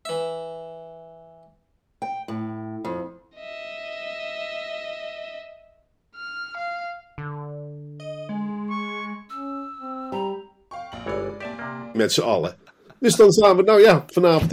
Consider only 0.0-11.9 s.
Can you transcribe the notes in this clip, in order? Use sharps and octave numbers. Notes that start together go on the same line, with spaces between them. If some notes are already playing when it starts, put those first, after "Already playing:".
E3 E5
G5
A2
F2
D#5 E5
F6
F5
D3
D#5
G#3
C#6
C#4 E6
C4
G3 A#5
F5 G5 C#6
A#1 F#7
G1 E3 G#3 C#5 D5
A#2 G4 D5 E5 A5
C3 A#3